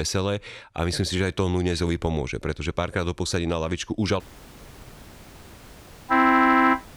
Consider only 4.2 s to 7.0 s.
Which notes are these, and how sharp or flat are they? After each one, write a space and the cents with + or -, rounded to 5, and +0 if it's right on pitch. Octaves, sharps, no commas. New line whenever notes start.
C4 +0 E4 +0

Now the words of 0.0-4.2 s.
veselé a myslím si, že aj to Nunezovi pomôže, pretože párkrát ho posadí na lavičku už